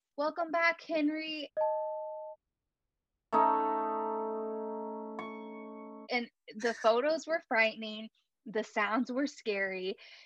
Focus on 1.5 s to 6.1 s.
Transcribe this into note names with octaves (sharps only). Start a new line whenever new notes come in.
D#5 A5
A3 C#4 D#4
C#6